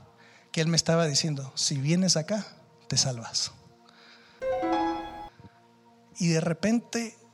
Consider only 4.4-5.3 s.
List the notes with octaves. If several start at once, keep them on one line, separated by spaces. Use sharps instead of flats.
C5
F#5
E4
G#5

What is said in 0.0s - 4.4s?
que Él me estaba diciendo, si vienes acá, te salvas.